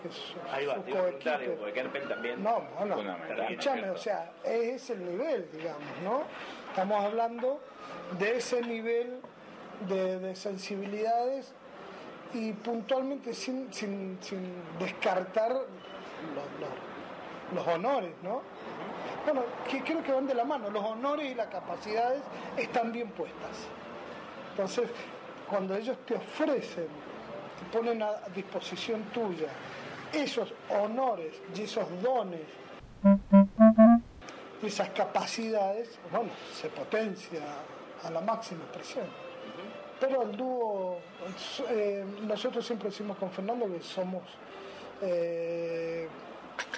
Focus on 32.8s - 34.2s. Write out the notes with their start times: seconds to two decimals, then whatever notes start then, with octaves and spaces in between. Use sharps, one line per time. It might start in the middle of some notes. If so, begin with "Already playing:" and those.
33.04 G3
33.32 G3
33.60 A3
33.78 A3
33.86 A#3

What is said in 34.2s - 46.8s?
y esas capacidades, bueno, se potencia a la máxima expresión. Pero el dúo, eh, nosotros siempre decimos con Fernando que somos eh,